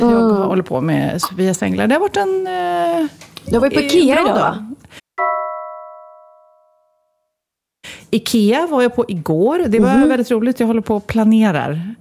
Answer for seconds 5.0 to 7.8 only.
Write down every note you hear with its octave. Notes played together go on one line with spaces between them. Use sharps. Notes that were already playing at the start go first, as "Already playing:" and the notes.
D#5 F5 B5 C#6 E6 B6